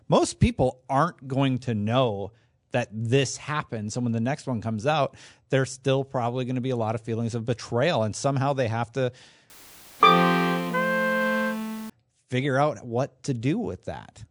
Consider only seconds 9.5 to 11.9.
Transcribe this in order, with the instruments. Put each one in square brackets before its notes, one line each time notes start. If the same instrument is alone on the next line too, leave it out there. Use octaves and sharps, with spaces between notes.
[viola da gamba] F3 C4 [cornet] G4 [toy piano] A4 C#6 [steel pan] D6
[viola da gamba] A3 [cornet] C5